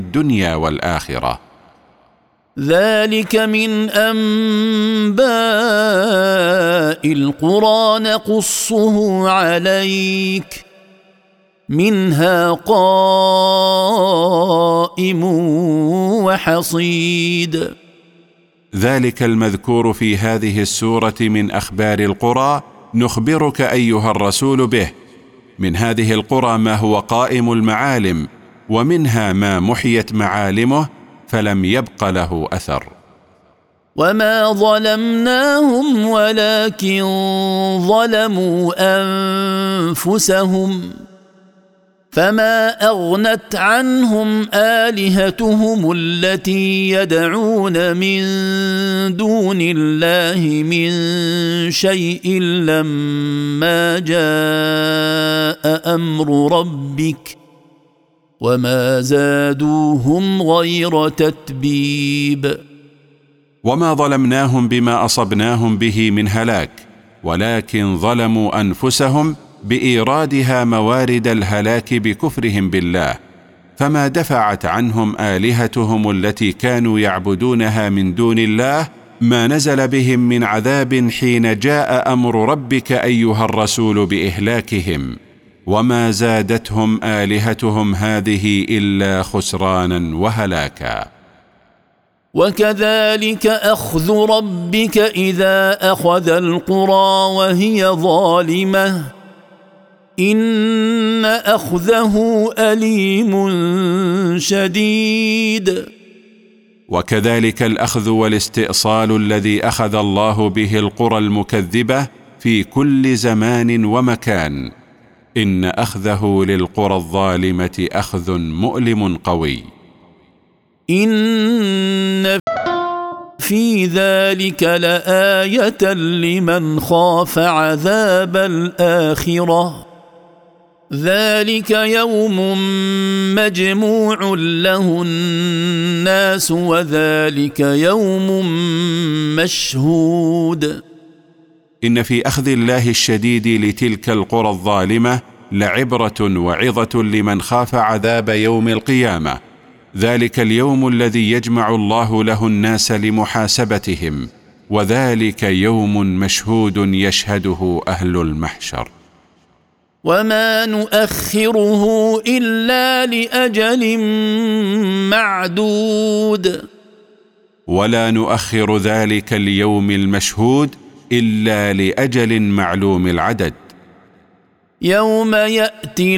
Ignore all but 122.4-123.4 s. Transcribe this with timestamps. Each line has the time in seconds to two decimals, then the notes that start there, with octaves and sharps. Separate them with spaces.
122.47 E5
122.57 F#5
122.66 F4